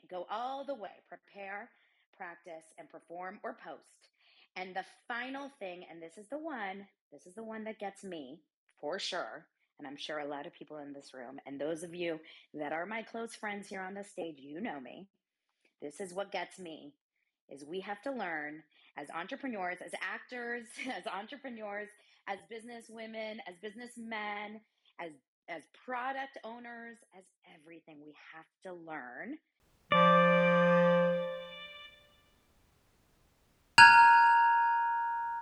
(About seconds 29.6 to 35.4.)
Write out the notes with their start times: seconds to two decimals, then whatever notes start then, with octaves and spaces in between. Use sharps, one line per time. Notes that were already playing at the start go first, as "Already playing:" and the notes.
29.92 F3 D5
33.78 A#5 F6 F#6 G#6 D#7 F7